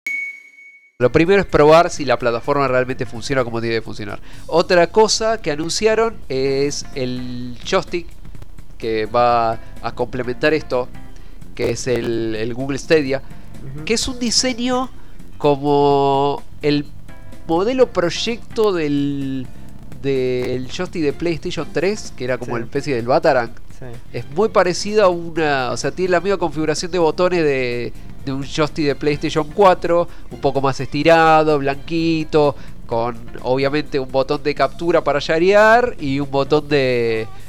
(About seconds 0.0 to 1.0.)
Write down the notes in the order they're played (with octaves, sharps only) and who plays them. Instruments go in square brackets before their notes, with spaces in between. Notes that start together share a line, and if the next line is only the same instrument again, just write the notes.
[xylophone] C#7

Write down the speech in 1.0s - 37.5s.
Lo primero es probar si la plataforma realmente funciona como tiene que funcionar. Otra cosa que anunciaron es el joystick que va a complementar esto, que es el, el Google Stadia, que es un diseño como el modelo proyecto del, del joystick de PlayStation 3, que era como Sí. el especie del Batarang. Sí. Es muy parecido a una. O sea, tiene la misma configuración de botones de, de un joystick de PlayStation 4. Un poco más estirado, blanquito. Con obviamente un botón de captura para sharear y un botón de.